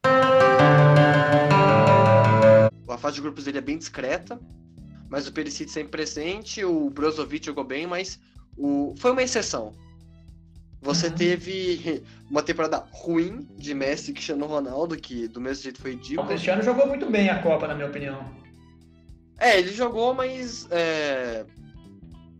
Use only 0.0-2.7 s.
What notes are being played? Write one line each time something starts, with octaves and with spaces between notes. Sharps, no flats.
C4
C4
G4
D3
D3
D3
D3
D3
G3
A2
G3
A2
A2
A2